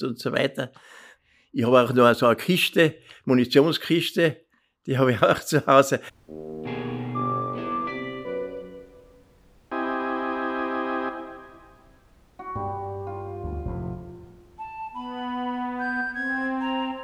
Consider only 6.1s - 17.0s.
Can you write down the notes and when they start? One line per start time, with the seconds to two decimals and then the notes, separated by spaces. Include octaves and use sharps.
6.28 D#2
6.65 B2 D3 G#4
7.15 G1 D6
7.55 B3 E4
7.87 C3 D5 B6
8.25 F#2 B4
9.72 C4 E4 G4 D#5 G#5
12.39 F#4
12.55 G2 G3
13.07 F4
13.44 D2
13.65 F1 E2 A2
14.58 A5
14.95 B3 B5
15.79 G6
16.15 C4 G#6
16.61 A#5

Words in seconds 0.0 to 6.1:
und so weiter. Ich habe auch noch so eine Kiste, Munitionskiste, die habe ich auch zu Hause.